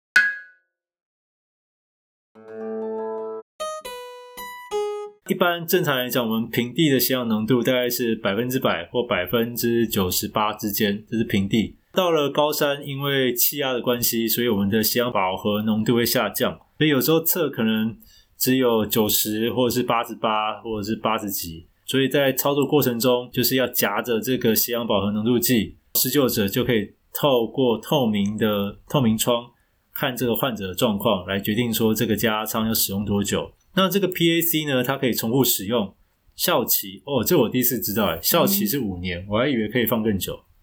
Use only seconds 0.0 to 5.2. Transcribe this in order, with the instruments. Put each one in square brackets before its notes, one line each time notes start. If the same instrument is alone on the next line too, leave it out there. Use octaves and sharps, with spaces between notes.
[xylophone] F#6 G#6
[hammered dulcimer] A2
A2
G4
A5
E4
E5
[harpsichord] D#5
B4
B5
G#4